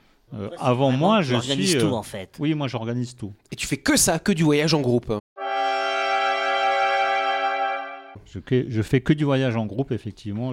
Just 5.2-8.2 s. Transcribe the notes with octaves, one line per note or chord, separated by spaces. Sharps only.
C#4 G4 C#5 E5 F5 G5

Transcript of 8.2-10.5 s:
Je, fais que du voyage en groupe, effectivement.